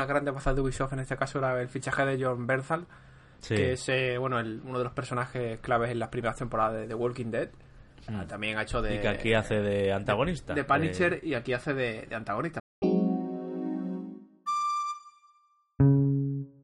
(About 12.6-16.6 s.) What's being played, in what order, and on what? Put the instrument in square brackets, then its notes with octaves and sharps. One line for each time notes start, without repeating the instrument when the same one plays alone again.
[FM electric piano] F3 F#3 G#3 C4 D#4 F#4
[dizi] D6
[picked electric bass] C#3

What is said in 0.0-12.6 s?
las grandes bazas de Ubisoft en este caso era el fichaje de John Bernthal, Sí. que es eh, bueno el- uno de los personajes claves en las primeras temporadas de The Walking Dead. Mm. También ha hecho de. y que aquí hace de antagonista De Punisher Eh, y aquí hace de, de antagonista,